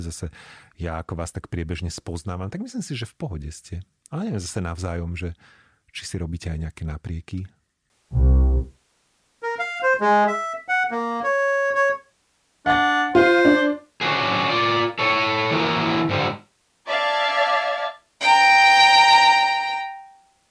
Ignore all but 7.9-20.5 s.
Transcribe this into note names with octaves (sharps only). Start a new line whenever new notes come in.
C2
A#4
F5
C5
G#3
E5
F#5
A#3
C#5
C#5
D4 F#5 A6
F4 C5
D4
C#4 D4 F#4 G#4
F4 D5
A4 C#5
E3 A#3 E4 F#4 A#4
G#2 D3 G3
D5 E5 F5 A5 G#6 A6
G5 A#5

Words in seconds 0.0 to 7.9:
Zase ja ako vás tak priebežne spoznávam, tak myslím si, že v pohode ste. Ale neviem zase navzájom, že či si robíte aj nejaké naprieky.